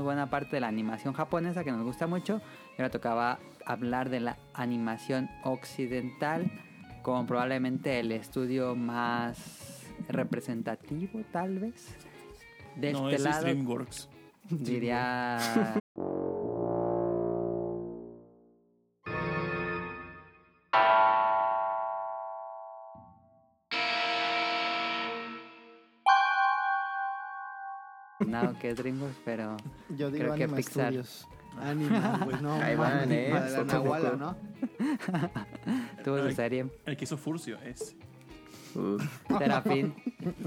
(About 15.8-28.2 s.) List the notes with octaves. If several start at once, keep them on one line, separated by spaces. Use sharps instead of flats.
F#1
A#1
B1 F2 D#3 A4 C#6 D#6
E5 G5 A5 B5 C#6 F6
A#3 E4
G5 G#5 C6 C#6 F#6 G6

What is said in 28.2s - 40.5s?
no que es DreamWorks, pero yo digo creo que Pixar. Studios. Anima, pues no. Ahí van, eh. La Nahuala, ¿no? Tuvo su serie. El que hizo Furcio es. Serafín.